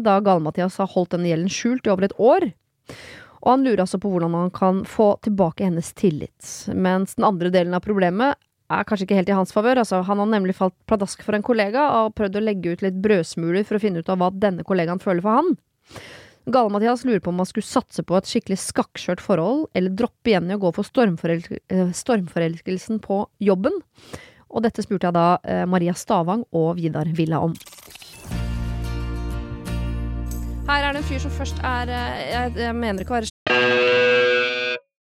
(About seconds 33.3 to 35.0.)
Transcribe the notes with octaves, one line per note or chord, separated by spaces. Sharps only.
B4 D#5